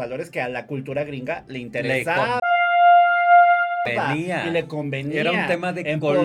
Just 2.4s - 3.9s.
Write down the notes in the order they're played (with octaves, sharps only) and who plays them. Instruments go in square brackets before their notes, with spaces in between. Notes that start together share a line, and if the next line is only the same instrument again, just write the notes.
[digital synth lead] F5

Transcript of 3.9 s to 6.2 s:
convenía. Y le convenía. Era un tema de en color.